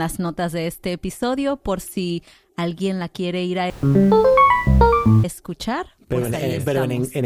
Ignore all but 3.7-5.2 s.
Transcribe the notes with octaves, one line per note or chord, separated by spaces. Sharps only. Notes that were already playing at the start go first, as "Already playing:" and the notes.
C#3
G3
A4
C5
C#6
B5
C2
A#4
D6
A2